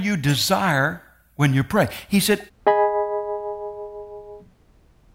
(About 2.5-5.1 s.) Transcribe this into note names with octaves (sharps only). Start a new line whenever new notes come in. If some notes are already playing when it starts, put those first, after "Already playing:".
G#4 D#5 G#5 B5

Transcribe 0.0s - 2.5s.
you desire when you pray. He said,